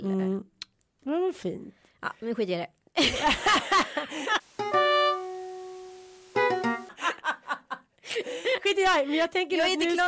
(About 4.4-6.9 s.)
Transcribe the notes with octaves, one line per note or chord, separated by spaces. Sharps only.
G#4
F#4 D5
G#4 B4
F#4
A#3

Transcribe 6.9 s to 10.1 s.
Skit i det här, men jag tänker Jag att nu